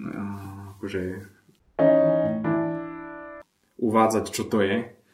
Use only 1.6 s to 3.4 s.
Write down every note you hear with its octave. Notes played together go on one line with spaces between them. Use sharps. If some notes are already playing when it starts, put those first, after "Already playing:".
E3 C#4 D#4
E3
A2
E3 D4 E4